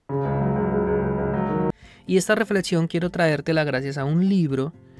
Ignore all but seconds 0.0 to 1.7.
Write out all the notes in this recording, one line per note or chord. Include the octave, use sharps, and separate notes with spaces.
C#3
C#2
F#3
C#2
C#2
C#2
C#2
C#2
F#3
D#3